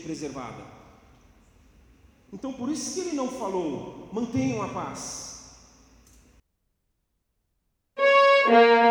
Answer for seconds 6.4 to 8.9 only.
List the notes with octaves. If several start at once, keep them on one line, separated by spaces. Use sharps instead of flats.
C#5
A#3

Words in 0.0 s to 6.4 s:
e preservada. Então, por isso que ele não falou, mantenham a paz.